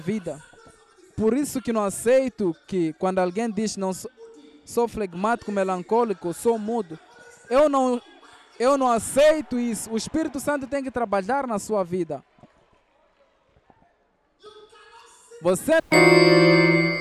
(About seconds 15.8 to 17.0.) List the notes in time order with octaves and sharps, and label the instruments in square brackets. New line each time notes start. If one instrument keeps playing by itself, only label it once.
[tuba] E3 [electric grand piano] D#4 F4 F#4 [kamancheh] C5 D5 [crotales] C7 C#7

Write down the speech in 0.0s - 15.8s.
vida. Por isso que não aceito que quando alguém diz não sou, sou flegmático, melancólico, sou mudo. Eu não, eu não aceito isso. O Espírito Santo tem que trabalhar na sua vida. Você